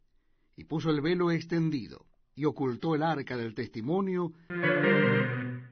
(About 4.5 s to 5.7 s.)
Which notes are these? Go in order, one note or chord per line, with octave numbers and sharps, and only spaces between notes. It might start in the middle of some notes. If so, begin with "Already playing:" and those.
Already playing: F3
D3 B4 C#5
G3 A#4 C5
B2